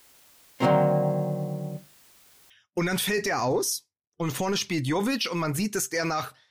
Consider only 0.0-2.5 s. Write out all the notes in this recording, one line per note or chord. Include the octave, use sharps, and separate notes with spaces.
D3 D#3 F3 F#3 A#3 C4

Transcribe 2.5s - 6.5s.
Und dann fällt er aus und vorne spielt Jovic und man sieht, dass der nach